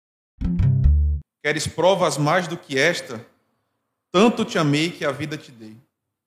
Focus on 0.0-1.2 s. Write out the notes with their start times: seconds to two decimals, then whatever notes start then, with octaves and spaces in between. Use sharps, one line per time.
0.41 F3 C4
0.59 G2 C3
0.84 D2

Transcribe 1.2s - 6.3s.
Queres provas mais do que esta? Tanto te amei que a vida te dei.